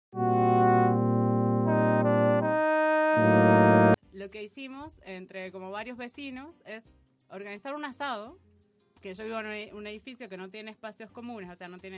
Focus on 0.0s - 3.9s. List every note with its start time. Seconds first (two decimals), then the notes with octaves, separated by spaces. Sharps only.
0.15 A#2 G3 C4 F#4
1.65 D#4
2.03 D4
2.40 D#4
3.15 A2 F#3 A#3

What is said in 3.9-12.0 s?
lo que hicimos entre como varios vecinos es organizar un asado, que yo vivo en un- edificio que no tiene espacios comunes, o sea, no tiene